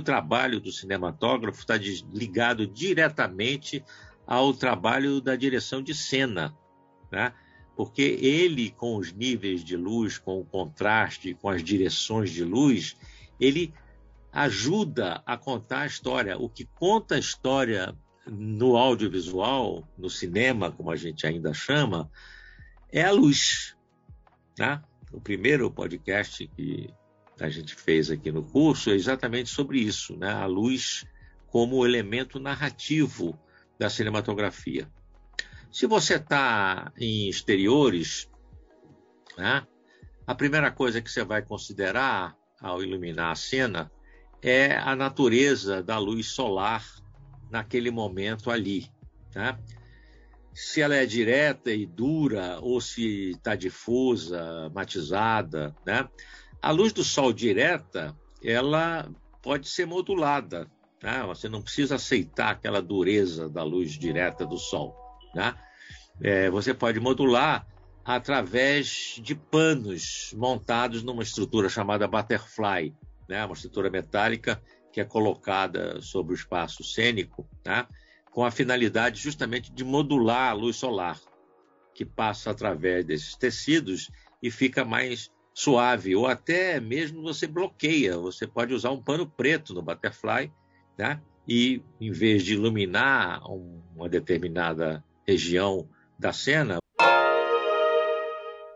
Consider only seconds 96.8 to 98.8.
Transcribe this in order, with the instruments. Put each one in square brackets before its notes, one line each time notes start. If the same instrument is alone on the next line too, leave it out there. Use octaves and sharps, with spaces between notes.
[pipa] C#4 F4 [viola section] G#4 A#4 D#5 [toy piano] A#5